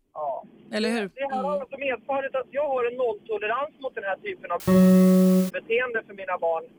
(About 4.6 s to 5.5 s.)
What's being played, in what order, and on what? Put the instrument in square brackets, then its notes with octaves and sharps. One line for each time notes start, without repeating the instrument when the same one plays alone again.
[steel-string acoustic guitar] F#3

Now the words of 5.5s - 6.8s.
beteende för mina barn.